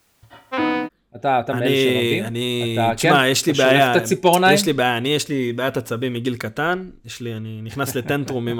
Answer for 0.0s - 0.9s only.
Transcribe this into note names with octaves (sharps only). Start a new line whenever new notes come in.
C4
B3 D#4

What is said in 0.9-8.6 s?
אתה, אתה מאלה שרבים? אני, אתה, תשמע, כן? יש לי אתה שולף בעיה, את הציפורניים? יש לי בעיה, אני, יש לי בעיית עצבים מגיל קטן, יש לי, אני נכנס לטנטרומים,